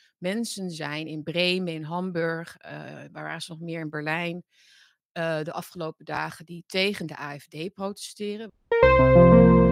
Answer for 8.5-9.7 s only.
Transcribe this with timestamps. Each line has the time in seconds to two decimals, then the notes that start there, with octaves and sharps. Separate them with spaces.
8.72 A#4
8.83 C2 C5
8.99 C3
9.15 F3
9.32 A#3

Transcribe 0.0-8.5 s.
mensen zijn in Bremen, in Hamburg, uh, waar waren ze nog meer in Berlijn. Uh, de afgelopen dagen die tegen de AFD protesteren.